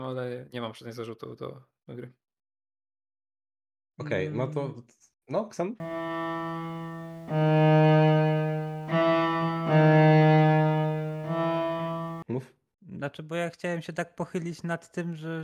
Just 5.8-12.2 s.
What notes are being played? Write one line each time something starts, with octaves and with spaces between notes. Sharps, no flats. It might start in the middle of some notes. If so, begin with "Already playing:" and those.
Already playing: E3
D#3
E3
D#3
E3